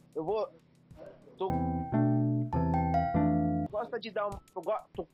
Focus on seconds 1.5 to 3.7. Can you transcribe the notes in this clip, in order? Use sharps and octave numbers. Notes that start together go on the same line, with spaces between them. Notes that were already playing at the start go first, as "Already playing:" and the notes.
Already playing: E2 C3 E3 G5
B2 A3 D4
E2 C3 E3 A5
G5
F5
F2 E3 A3 D4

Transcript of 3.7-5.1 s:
gosta de dar um. Tu, go- tu,